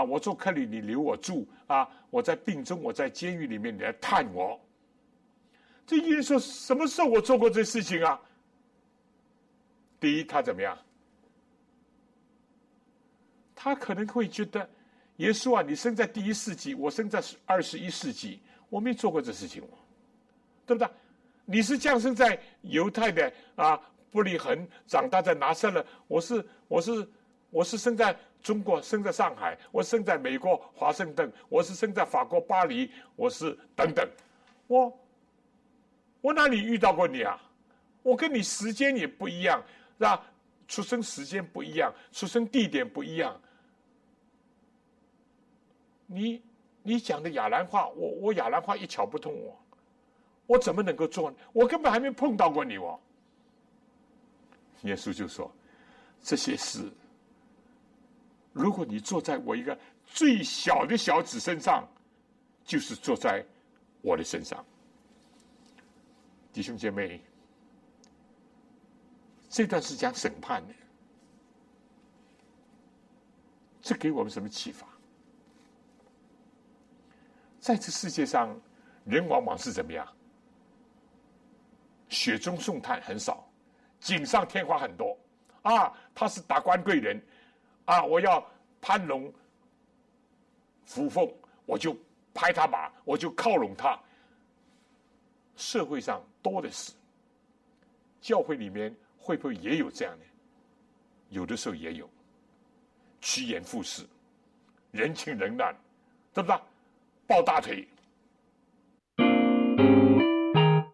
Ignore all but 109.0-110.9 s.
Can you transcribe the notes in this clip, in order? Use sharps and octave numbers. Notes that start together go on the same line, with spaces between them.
A#3 C4 D4 F4
G#2 C4 C#4 G4 G#4
E4 D5
D#3 G#4 G5 A#5